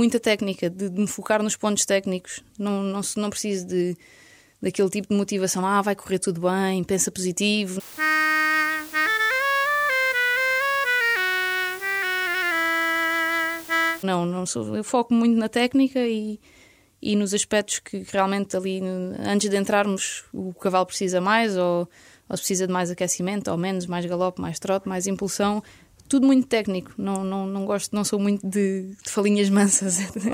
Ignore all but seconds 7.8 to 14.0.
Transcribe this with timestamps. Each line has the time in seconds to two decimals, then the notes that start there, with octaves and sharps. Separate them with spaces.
8.00 D#4
8.94 D#4
9.07 A4
9.18 A4
9.31 C5
9.42 C#5
9.66 D5
9.90 C5
10.13 B4
10.37 C5
10.61 C#5
10.85 B4
11.01 A#4
11.16 F#4
11.80 G4
12.03 F#4
12.27 F4
12.35 F#4
12.42 F4
12.51 E4
13.70 E4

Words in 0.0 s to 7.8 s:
muita técnica, de, de, me focar nos pontos técnicos. Não, não, não preciso de daquele tipo de motivação, ah, vai correr tudo bem, pensa positivo.